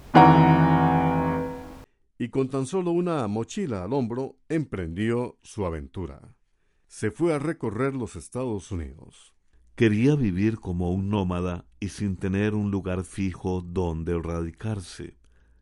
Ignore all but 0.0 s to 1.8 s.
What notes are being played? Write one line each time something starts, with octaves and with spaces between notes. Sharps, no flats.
F1 D#3 E3 F#5 A#5